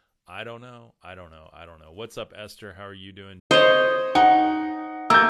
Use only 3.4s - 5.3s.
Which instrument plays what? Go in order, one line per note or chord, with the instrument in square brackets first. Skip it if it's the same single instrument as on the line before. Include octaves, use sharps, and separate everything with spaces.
[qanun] C5 C#5 [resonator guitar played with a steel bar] D#5
[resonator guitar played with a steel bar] D#4 [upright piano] F#5
[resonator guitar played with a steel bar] A3 A#3 [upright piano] E6 G6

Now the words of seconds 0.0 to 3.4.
I don't know. I don't know. I don't know. What's up, Esther? How are you doing?